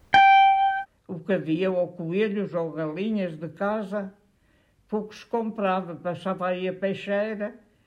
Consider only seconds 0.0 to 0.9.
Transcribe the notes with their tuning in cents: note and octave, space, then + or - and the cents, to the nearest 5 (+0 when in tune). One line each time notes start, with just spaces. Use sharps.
G5 -5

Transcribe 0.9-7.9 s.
o que havia, ou coelhos ou galinhas de casa, poucos comprava, passava aí a peixeira,